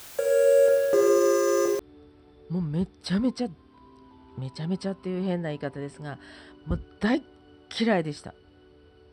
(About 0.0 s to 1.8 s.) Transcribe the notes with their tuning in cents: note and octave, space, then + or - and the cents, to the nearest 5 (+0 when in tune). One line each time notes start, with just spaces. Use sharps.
A#4 +0 C#5 +0
F4 +0 G#4 -45 C5 +45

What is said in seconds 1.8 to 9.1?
もうめちゃめちゃめちゃめちゃっていう変な言い方ですがもう大嫌いでした。